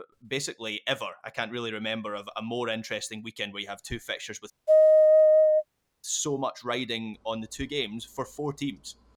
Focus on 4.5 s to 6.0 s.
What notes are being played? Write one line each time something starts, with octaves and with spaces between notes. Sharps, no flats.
D#5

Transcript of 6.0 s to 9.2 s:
so much riding on the two games for four teams.